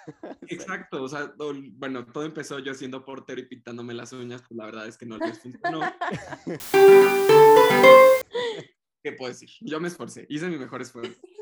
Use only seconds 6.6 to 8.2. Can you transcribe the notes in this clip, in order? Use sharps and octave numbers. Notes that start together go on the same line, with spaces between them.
G4
G3 B3
G4
D3 A4
B4
G3 B3
C5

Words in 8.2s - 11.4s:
¿Qué puedo decir? Yo me esforcé, hice mi mejor esfuerzo.